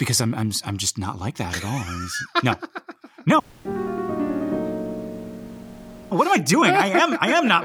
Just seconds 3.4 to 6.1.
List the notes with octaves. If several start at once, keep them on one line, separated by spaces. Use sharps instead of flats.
A#2 G3 G4
F#4
F4
F#4
A#2 G3 D#4
D4
C#4
D#4
A#2 F#3 A3 D#4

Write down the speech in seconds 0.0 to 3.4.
because I'm I'm I'm just not like that at all. No. No,